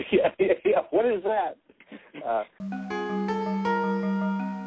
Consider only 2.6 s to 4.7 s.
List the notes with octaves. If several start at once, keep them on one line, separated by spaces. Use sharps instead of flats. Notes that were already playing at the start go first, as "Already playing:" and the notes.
Already playing: G3
C4
F4 G#4
G3
G3 A4
G3
F4 A#4
G3
G3
G3
C4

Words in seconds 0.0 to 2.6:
Yeah, yeah, yeah. What is that? Uh,